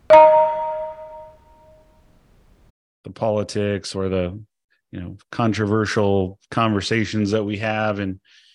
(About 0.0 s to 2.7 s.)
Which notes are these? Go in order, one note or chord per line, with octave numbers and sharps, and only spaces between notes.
D#5 A#5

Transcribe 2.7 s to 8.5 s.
the politics or the, you know, controversial conversations that we have and